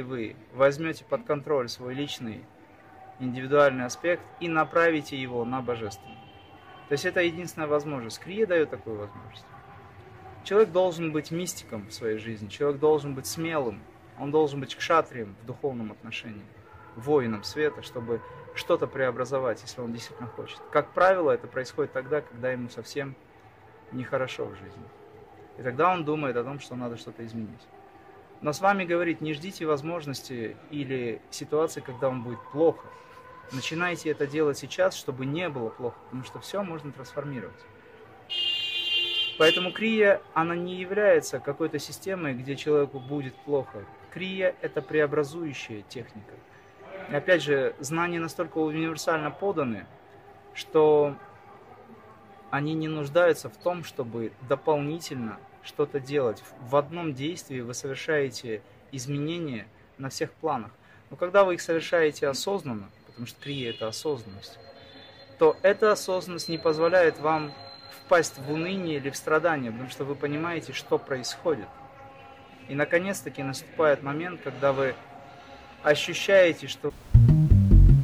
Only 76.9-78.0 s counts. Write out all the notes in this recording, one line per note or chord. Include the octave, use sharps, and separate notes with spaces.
A#2
D#3
G2
F#1
C#3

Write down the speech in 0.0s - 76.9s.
вы возьмете под контроль свой личный индивидуальный аспект и направите его на божественный. То есть это единственная возможность. Крия дает такую возможность. Человек должен быть мистиком в своей жизни, человек должен быть смелым, он должен быть кшатрием в духовном отношении, воином света, чтобы что-то преобразовать, если он действительно хочет. Как правило, это происходит тогда, когда ему совсем нехорошо в жизни. И тогда он думает о том, что надо что-то изменить. Но с вами говорит, не ждите возможности или ситуации, когда вам будет плохо. Начинайте это делать сейчас, чтобы не было плохо, потому что все можно трансформировать. Поэтому крия, она не является какой-то системой, где человеку будет плохо. Крия– это преобразующая техника. И опять же, знания настолько универсально поданы, что они не нуждаются в том, чтобы дополнительно что-то делать. В одном действии вы совершаете изменения на всех планах. Но когда вы их совершаете осознанно, потому что крия– это осознанность, то эта осознанность не позволяет вам впасть в уныние или в страдание, потому что вы понимаете, что происходит. И наконец-таки наступает момент, когда вы ощущаете, что